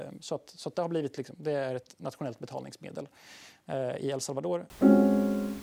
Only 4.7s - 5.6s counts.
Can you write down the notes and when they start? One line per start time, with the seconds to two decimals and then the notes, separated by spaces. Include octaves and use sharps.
4.81 G#3 C4 C#4 F#4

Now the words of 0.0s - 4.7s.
så, att, så att det, har blivit liksom, det är ett nationellt betalningsmedel eh, i El Salvador.